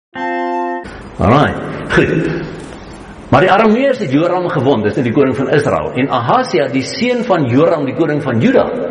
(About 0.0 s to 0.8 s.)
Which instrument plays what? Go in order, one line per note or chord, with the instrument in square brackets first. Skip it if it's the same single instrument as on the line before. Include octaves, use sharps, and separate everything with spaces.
[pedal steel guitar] C4 [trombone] F4 [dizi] A5